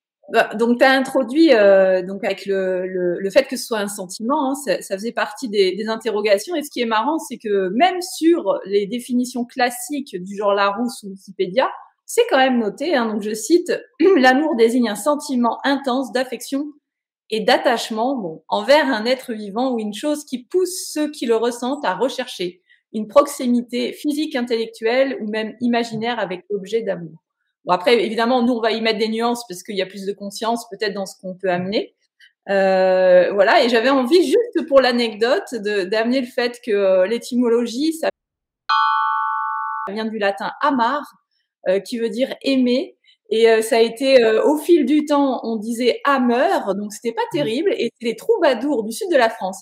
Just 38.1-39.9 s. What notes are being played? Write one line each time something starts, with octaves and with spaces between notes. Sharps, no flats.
A5 C#6 D6 E6 F#6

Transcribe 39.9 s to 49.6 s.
vient du latin amar, euh, qui veut dire aimer, Et euh, ça a été euh, au fil du temps, on disait hammer, donc c'était pas mmh. terrible. Et c'est les troubadours du sud de la France.